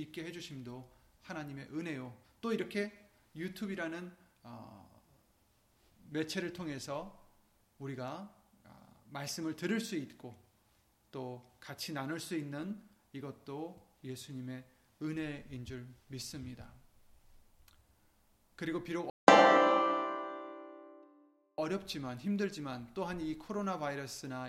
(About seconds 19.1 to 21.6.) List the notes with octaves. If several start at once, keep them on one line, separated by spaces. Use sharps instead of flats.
D4 E4 G4 C5